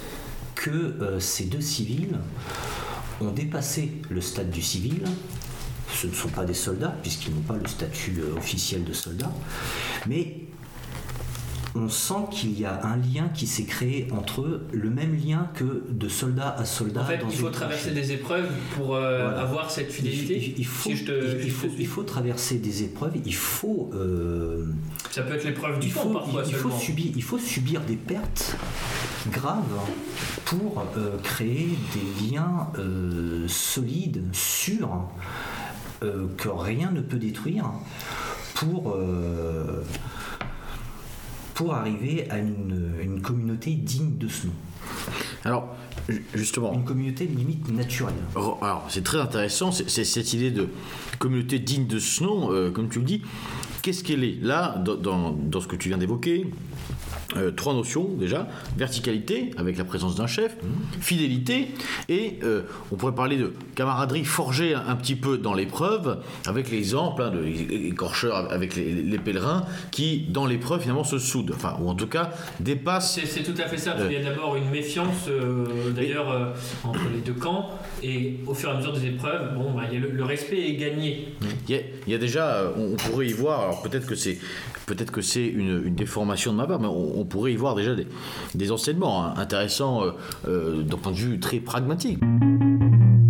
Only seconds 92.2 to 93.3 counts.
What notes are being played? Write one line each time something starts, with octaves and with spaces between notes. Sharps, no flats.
A#2 A#3
C#4
C#4
A#2 C#4
G#3
G3